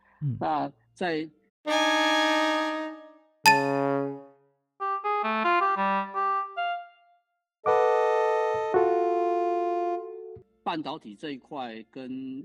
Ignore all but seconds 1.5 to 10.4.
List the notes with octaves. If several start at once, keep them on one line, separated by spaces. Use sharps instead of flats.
D4 D#4 G#5
C#3 A5 A6 D#7
G4
G#4
A3
F4
G4
G3
G4
F5
A4 B4 D#5 F#5 D6
F4 F#4 A4